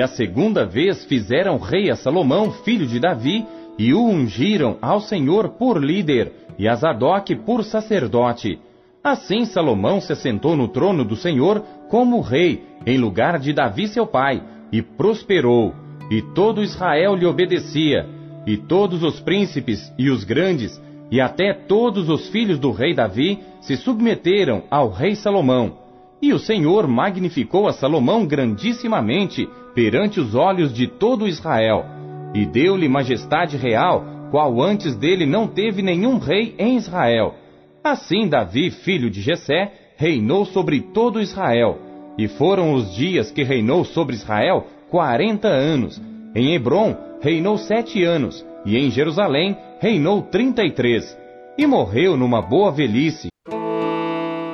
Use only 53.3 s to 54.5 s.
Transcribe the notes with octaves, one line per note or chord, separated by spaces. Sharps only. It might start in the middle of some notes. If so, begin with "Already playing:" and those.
E3 A3
D4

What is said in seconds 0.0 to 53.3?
a segunda vez fizeram rei a Salomão, filho de Davi, e o ungiram ao Senhor por líder, e a Zadok por sacerdote. Assim Salomão se assentou no trono do Senhor como rei, em lugar de Davi seu pai, e prosperou, e todo Israel lhe obedecia, e todos os príncipes e os grandes, e até todos os filhos do rei Davi se submeteram ao rei Salomão. E o Senhor magnificou a Salomão grandissimamente perante os olhos de todo Israel, e deu-lhe majestade real, qual antes dele não teve nenhum rei em Israel. Assim Davi, filho de Jessé, reinou sobre todo Israel. E foram os dias que reinou sobre Israel quarenta anos. Em Hebron reinou sete anos, e em Jerusalém reinou trinta e três. E morreu numa boa velhice,